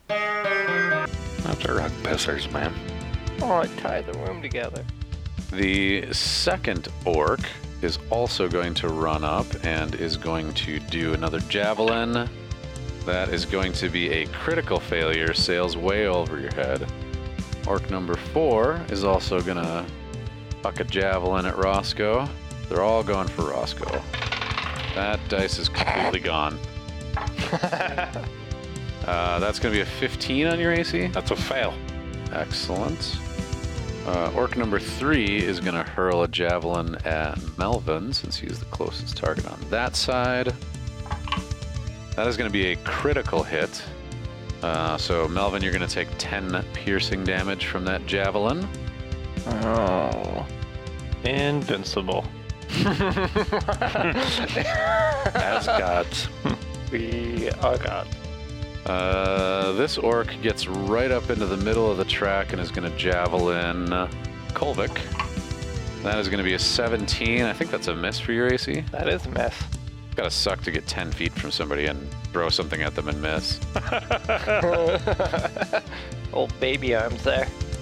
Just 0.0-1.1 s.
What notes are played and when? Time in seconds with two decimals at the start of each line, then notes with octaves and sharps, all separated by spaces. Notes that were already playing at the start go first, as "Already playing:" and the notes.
0.09 G#3
0.44 G3
0.67 F3
0.90 D#3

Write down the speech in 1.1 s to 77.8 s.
That's a rock pissers, man. Oh, I tie the room together. The second orc is also going to run up and is going to do another javelin. That is going to be a critical failure, sails way over your head. Orc number four is also gonna fuck a javelin at Roscoe. They're all going for Roscoe. That dice is completely gone. Uh, that's gonna be a 15 on your AC. That's a fail. Excellent. Uh, orc number three is going to hurl a javelin at Melvin since he's the closest target on that side. That is going to be a critical hit. Uh, so, Melvin, you're going to take 10 piercing damage from that javelin. Oh. Invincible. As gods. We are God. Uh, this orc gets right up into the middle of the track and is going to javelin Kolvikk. That is going to be a 17. I think that's a miss for your AC. That is a mess. Gotta suck to get 10 feet from somebody and throw something at them and miss. Old baby arms there.